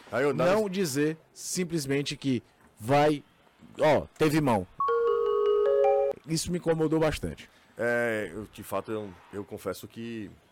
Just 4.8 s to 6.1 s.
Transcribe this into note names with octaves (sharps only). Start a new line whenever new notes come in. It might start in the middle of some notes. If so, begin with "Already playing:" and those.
Already playing: C#6
A#4
G#4
G#4
G#4
C#5
G5